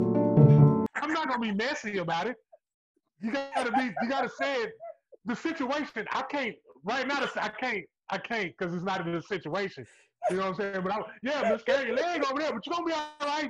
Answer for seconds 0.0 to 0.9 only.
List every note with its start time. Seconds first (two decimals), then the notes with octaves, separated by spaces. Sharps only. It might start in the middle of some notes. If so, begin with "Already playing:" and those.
Already playing: A#2 F#3 A3
0.15 D4
0.37 D#3 A3
0.43 C3
0.47 D3
0.58 F#2 D3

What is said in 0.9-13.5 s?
I'm not gonna be messy about it. You gotta be, you gotta say it. The situation, I can't right now. I can't, I can't because it's not in the situation. You know what I'm saying? But I, yeah, Miss Carrie, your leg over there, but you're gonna be all right,